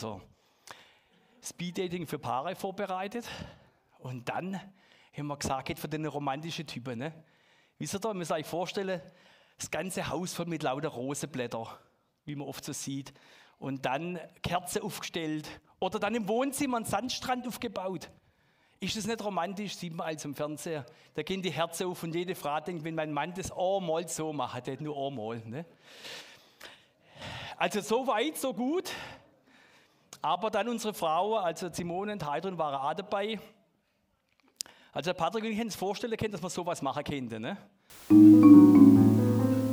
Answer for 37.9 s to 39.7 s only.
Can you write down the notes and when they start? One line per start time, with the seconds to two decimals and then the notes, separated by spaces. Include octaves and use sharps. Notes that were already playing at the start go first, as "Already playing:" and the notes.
38.10 A2 D#4
38.32 B3
38.43 D4
38.53 F#3
38.75 A2 C#4
38.96 A2
39.17 B3
39.39 C4